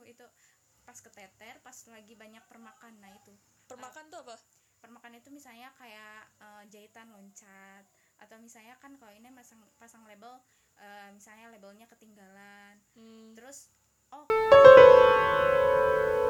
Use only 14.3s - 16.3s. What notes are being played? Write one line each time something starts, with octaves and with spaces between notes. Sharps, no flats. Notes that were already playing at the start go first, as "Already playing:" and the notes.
Already playing: A4
C#5
C5
B4